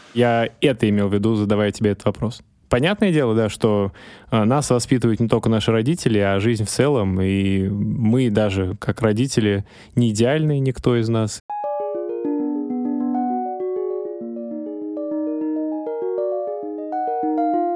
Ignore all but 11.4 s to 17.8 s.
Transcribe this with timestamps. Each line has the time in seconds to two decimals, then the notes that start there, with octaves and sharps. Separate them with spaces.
11.50 G#5
11.64 D5
11.80 G#4
11.95 F4
12.09 A#4
12.25 D4
12.40 B3
12.55 G#4
12.70 B3
12.85 D4
13.00 B3
13.15 F#5
13.30 F#4
13.46 D5
13.60 F#4
13.76 G#4
13.90 D5
14.05 F4
14.21 A#3
14.36 D5
14.51 D#4
14.66 G#4
14.82 D#4
14.97 D5
15.11 D#4
15.27 A#4
15.41 D#4
15.56 D#5
15.72 G#5
15.86 A#4
16.02 F#4
16.18 D5
16.32 F5
16.47 G#4
16.63 D#4
16.78 D#5
16.92 F#5
17.07 A#4
17.23 D#4
17.38 F5
17.53 F4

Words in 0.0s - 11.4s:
Я это имел в виду, задавая тебе этот вопрос понятное дело, да, что а, нас воспитывают не только наши родители, а жизнь в целом. И мы даже как родители не идеальны, никто из нас.